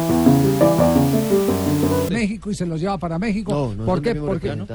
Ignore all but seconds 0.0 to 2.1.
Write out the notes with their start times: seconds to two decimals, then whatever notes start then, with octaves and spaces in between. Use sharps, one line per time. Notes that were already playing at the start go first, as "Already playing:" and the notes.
Already playing: E3
0.09 E2
0.26 C#3
0.44 G3
0.61 E3 D5
0.78 E2 D5
0.96 C#3
1.13 A3
1.30 G3
1.48 F#2
1.66 D3
1.83 F#2
1.91 B4